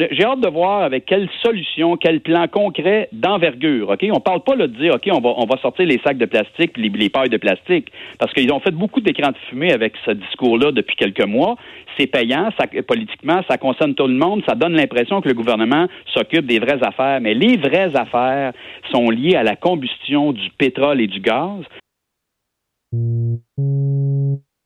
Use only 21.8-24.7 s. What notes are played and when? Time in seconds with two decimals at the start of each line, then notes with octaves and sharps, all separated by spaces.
22.92 A#2
23.58 C#3